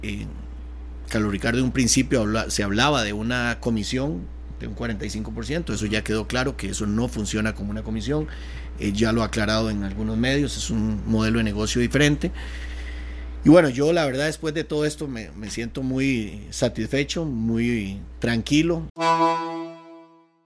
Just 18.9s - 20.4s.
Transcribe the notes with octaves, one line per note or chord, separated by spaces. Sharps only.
E3 E4
E3 E4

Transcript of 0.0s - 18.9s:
Carlos Ricardo en un principio se hablaba de una comisión de un 45%, eso ya quedó claro que eso no funciona como una comisión, eh, ya lo ha aclarado en algunos medios, es un modelo de negocio diferente. Y bueno, yo la verdad después de todo esto me, siento muy satisfecho, muy tranquilo.